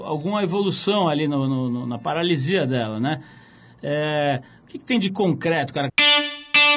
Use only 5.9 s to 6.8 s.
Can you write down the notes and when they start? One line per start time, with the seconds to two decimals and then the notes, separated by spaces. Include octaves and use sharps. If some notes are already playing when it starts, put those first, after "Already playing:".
5.99 D4
6.55 D4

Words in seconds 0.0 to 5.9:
alguma evolução ali no- no- na paralisia dela, né? É, o que, que tem de concreto, cara?